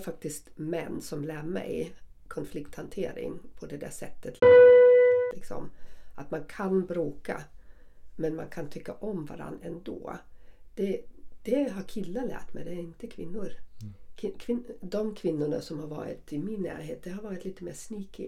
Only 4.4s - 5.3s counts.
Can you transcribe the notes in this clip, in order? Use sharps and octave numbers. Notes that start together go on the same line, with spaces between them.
B4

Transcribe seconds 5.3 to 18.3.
Liksom. Att man kan bråka, men man kan tycka om varandra ändå. Det, det har killar lärt mig, det är inte kvinnor. Mm kvin de kvinnorna som har varit i min närhet det har varit lite mer sneaky